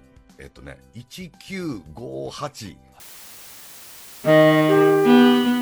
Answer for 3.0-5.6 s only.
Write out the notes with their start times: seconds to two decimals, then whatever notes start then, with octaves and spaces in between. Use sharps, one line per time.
4.26 D#3 D#5
4.68 G4
5.06 B3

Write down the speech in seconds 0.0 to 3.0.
えっとね1958